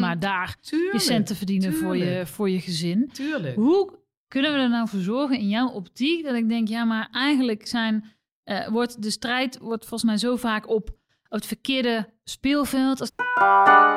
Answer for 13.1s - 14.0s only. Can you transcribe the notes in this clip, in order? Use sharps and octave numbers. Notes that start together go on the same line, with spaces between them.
B4
G3 F5
G#3 D4 F#5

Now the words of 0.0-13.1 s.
maar daar Tuurlijk, je centen verdienen voor je, voor je gezin. Tuurlijk. Hoe kunnen we er nou voor zorgen in jouw optiek dat ik denk, ja, maar eigenlijk zijn, eh, wordt de strijd wordt volgens mij zo vaak op, op het verkeerde speelveld, als